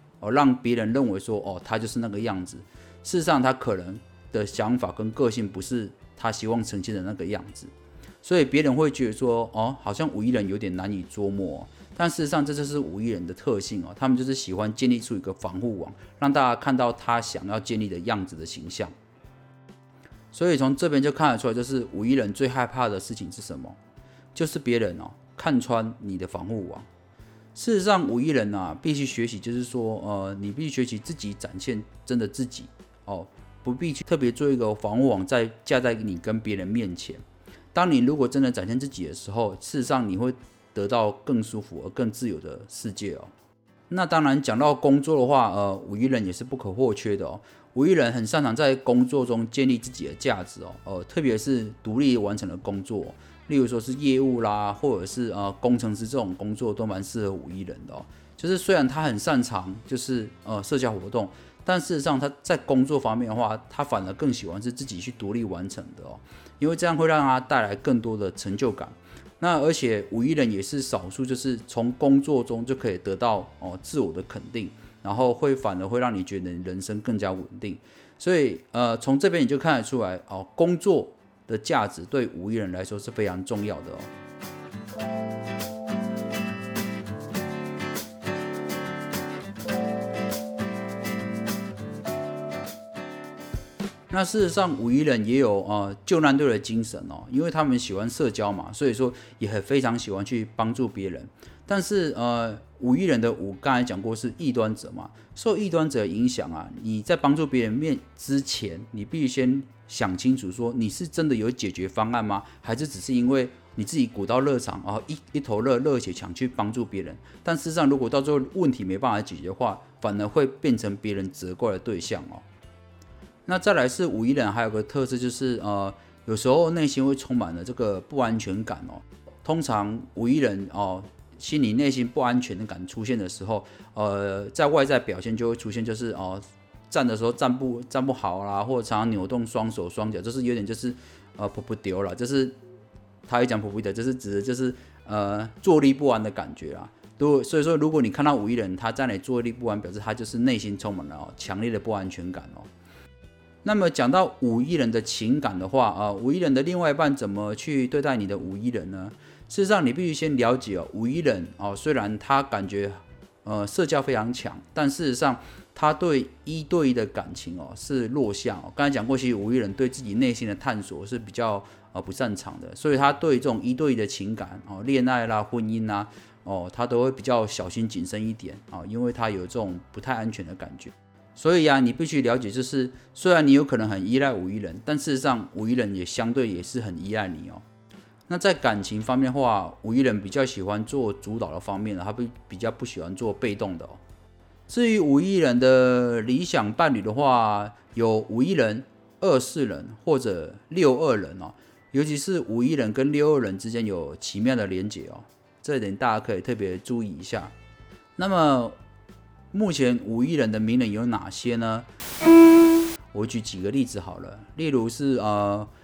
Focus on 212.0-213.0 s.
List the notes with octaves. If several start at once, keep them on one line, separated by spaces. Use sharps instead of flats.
E4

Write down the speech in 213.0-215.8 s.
我举几个例子好了，例如是呃